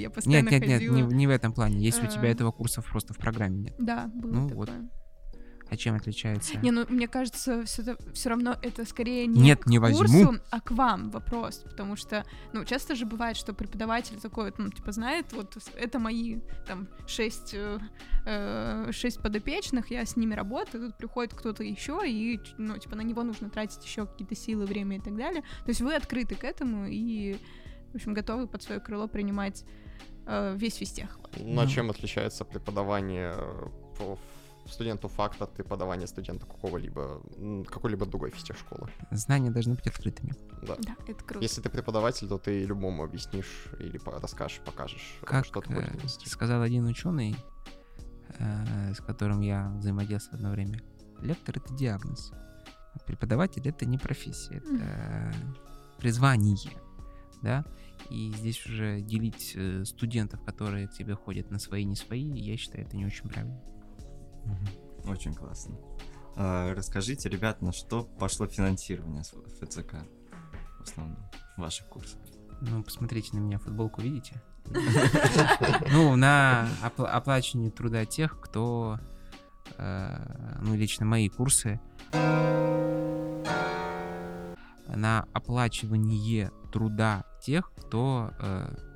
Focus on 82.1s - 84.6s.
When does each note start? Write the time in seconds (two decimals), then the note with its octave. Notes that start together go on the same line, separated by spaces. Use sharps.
82.13 D#3 B3 D#4 A#4 C5 E5
83.45 F2 F#4 A#4 D5 D#5 G#5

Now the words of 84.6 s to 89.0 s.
на оплачивание труда тех, кто э,